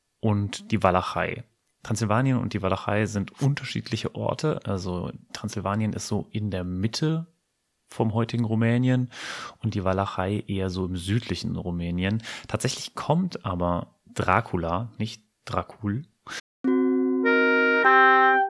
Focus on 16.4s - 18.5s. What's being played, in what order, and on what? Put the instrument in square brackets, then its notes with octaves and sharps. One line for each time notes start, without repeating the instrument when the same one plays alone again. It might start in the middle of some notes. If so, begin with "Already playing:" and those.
[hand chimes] C4 F#4
[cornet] D#4 [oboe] A#4
[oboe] C4 [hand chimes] G4 [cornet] G5